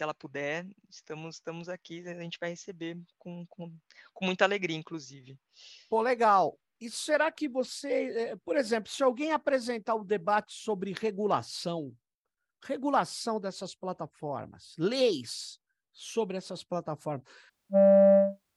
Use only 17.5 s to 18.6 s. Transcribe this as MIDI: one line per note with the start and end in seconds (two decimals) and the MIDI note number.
17.72 18.28 55